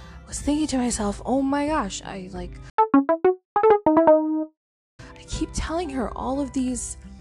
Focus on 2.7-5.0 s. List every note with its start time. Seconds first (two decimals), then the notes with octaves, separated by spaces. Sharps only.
2.78 A4
2.94 C#4
3.09 E4
3.24 F#4
3.56 G#4
3.63 A4
3.70 G#4
3.86 D#4
3.97 E4
4.07 D#4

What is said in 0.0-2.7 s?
was thinking to myself, oh my gosh, I like,